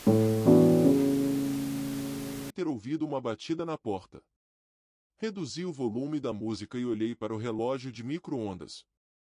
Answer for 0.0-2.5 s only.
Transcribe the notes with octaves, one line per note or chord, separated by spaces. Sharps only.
A2
E3 B3 D4 F#4
C#3